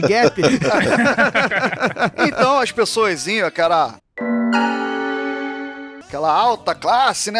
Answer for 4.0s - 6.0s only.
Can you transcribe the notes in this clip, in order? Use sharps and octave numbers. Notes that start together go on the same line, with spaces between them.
G2 A#3 B6
C#4 G4 A4 G#5 A#5 F6 F#6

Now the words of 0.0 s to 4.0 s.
gap. Então as pessoas aquela,